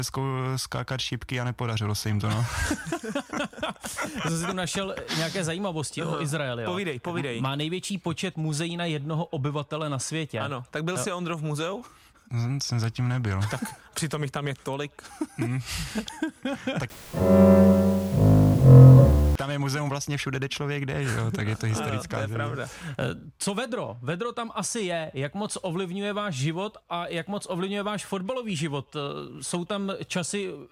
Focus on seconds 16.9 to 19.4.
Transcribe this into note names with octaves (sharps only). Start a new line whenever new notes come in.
F#2 G3
G#1
F1
D2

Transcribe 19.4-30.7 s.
tam je muzeum vlastně všude, kde člověk jde, že jo? tak je to historická to je země. pravda. Eh, Co vedro? Vedro tam asi je. Jak moc ovlivňuje váš život a jak moc ovlivňuje váš fotbalový život? Eh, Jsou tam časy